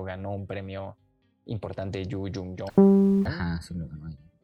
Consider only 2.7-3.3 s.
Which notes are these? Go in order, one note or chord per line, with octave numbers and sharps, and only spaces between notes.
G3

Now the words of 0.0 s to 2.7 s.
ganó un premio importante Yu Jung Jong.